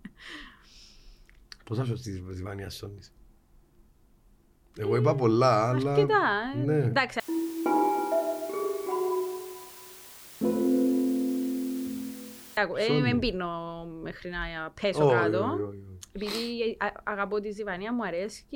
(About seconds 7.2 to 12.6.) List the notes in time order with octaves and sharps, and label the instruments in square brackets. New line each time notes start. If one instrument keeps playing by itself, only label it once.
[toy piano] E4
D#4 F4 G4 B4 G#5 C6
E5
G4 G#4
F#4 F#5 B5
[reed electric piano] A3 C4 F4 B4